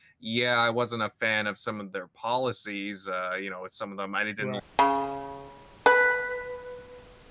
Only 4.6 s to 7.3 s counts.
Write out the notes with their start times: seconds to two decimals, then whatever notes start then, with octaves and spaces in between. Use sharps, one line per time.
4.79 C#3
5.86 B4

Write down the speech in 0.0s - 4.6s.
yeah, I wasn't a fan of some of their policies. Uh, you know, with some of them, I didn't right.